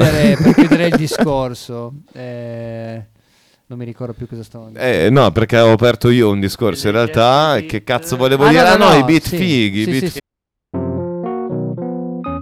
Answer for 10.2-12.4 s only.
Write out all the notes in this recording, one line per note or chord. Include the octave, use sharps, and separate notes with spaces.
F#2 C3 F3
F3
A#3 F#4
B2 D#3 F#3
F3 B3
E2 C#4 D#6